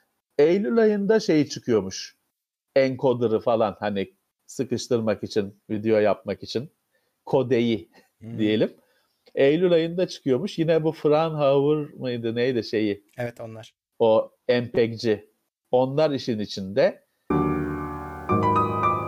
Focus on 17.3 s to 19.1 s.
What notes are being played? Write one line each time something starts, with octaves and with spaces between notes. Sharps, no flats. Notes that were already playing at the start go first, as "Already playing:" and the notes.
Already playing: D#2 D3 F#3 D6
G#2 D#3 F#3 D6
B5
D#6
D6